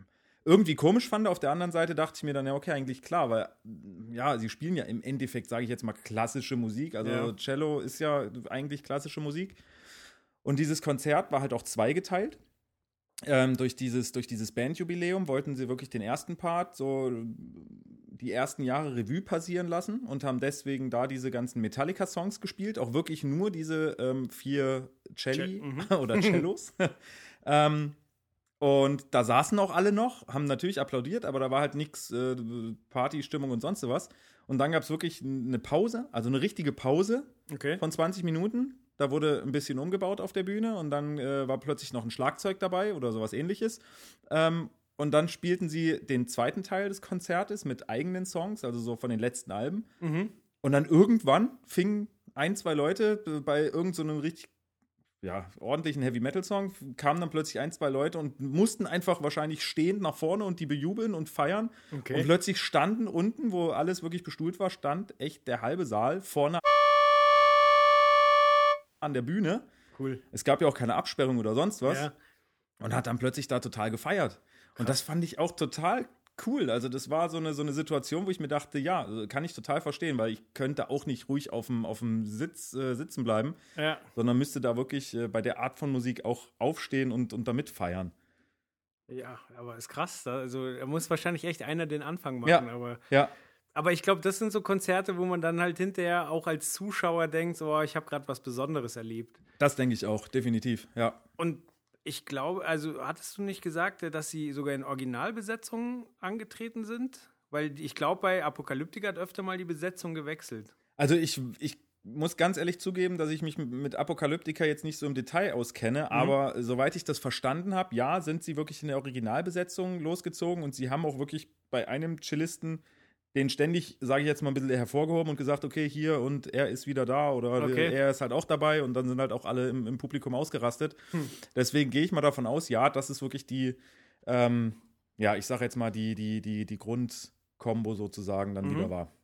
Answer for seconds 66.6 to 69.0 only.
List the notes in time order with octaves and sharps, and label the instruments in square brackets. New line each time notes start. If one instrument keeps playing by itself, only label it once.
[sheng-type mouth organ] D5 C#6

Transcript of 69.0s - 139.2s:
an der Bühne. Cool. Es gab ja auch keine Absperrung oder sonst was. Ja. Und hat dann plötzlich da total gefeiert. Und das fand ich auch total cool. Also das war so eine, so eine Situation, wo ich mir dachte, ja, also kann ich total verstehen, weil ich könnte auch nicht ruhig auf dem, auf dem Sitz äh, sitzen bleiben, Ja. sondern müsste da wirklich äh, bei der Art von Musik auch aufstehen und, und damit feiern. Ja, aber ist krass. Also, da muss wahrscheinlich echt einer den Anfang machen. Ja. Aber, Ja, aber ich glaube, das sind so Konzerte, wo man dann halt hinterher auch als Zuschauer denkt, oh, ich habe gerade was Besonderes erlebt. das denke ich auch, definitiv, ja. Und ich glaube, also hattest du nicht gesagt, äh, dass sie sogar in Originalbesetzungen angetreten sind? Weil ich glaube, bei Apokalyptika hat öfter mal die Besetzung gewechselt. Also ich, ich muss ganz ehrlich zugeben, dass ich mich mit Apokalyptika jetzt nicht so im Detail auskenne, aber soweit ich das verstanden habe, ja, sind sie wirklich in der Originalbesetzung losgezogen und sie haben auch wirklich bei einem Cellisten den ständig, sage ich jetzt mal ein bisschen hervorgehoben und gesagt, okay, hier und er ist wieder da oder Okay. er ist halt auch dabei und dann sind halt auch alle im, im Publikum ausgerastet. Deswegen gehe ich mal davon aus, ja, das ist wirklich die, ähm, ja, ich sage jetzt mal die, die, die, die Grundkombo sozusagen dann wieder war.